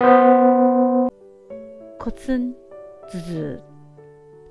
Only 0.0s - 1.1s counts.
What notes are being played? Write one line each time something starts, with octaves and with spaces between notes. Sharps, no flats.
B3 C5